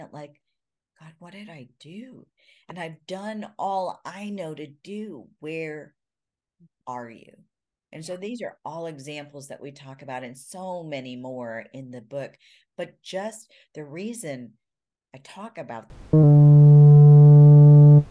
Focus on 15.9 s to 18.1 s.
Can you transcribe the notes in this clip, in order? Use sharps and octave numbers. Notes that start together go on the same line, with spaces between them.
D#3
D3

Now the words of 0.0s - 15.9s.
at like, God, what did I do? And I've done all I know to do. Where are you? And so these are all examples that we talk about and so many more in the book. But just the reason I talk about